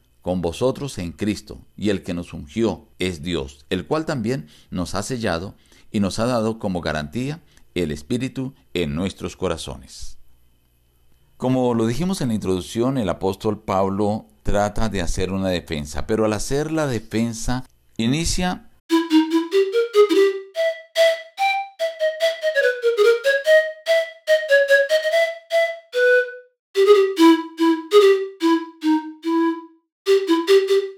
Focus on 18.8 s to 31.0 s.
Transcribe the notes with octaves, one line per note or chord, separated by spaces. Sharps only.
E4
D#4
E4
G4
A#4
G#4
E4
G4
E5
E5
G5
E5
D#5
E5
D#5
C#5
B4
A#4
G#4
A#4
C#5
D#5
E5
D#5
C#5
C#5
D#5
D#5
E5
E5
B4
G4
G#4
G4
E4
E4
G#4
G4
E4
D#4
E4
G4
E4
G4
G4